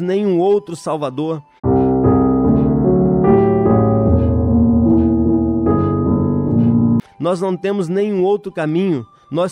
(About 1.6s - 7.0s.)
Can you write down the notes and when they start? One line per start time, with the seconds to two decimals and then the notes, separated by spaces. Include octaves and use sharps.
1.63 C2 G4
2.04 C2 G#4
2.44 D2
2.84 F#3
3.24 A2 G4
3.65 A1 G#4
4.05 E1
4.46 D#2
4.86 E3
5.26 E3
5.66 G1 G#4
6.06 G1
6.47 A#1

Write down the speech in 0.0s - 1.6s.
nenhum outro Salvador,